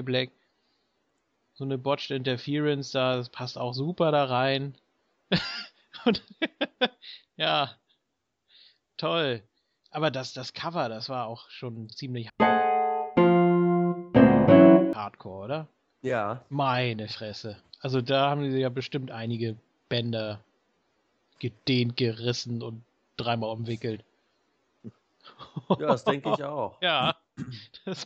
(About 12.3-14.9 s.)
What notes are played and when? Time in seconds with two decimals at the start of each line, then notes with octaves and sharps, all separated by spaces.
12.40 G#4 A4 C5 D#5 F#5 G#5
13.17 F3 F4
14.14 D2 A#2 G#3 B3 C4
14.47 E3 F#3 C4 C#4 E4